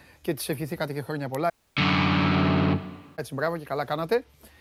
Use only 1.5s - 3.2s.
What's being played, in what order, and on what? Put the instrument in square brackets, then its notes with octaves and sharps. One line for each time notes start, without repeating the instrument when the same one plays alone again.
[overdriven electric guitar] F#2 D3